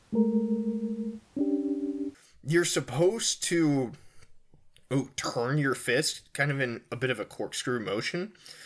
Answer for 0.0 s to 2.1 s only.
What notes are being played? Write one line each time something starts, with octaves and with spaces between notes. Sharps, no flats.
G#3 A3 A#4
C#4 D4 G4